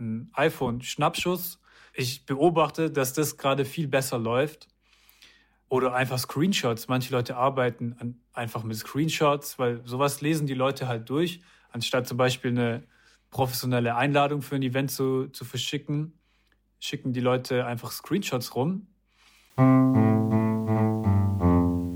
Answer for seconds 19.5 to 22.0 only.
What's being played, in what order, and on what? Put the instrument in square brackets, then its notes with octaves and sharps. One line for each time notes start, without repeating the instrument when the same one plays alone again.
[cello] C3
A2
A2
A2
G2
F2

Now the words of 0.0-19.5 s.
ein iPhone-Schnappschuss. Ich beobachte, dass das gerade viel besser läuft. Oder einfach Screenshots. Manche Leute arbeiten an, einfach mit Screenshots, weil sowas lesen die Leute halt durch, anstatt zum Beispiel eine professionelle Einladung für ein Event zu, zu verschicken schicken die Leute einfach Screenshots rum.